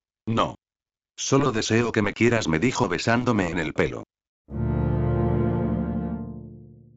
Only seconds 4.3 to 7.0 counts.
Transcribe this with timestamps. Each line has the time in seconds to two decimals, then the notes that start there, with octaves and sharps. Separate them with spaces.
4.50 D2 A#2 F3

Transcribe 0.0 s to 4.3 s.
No. Solo deseo que me quieras, me dijo besándome en el pelo.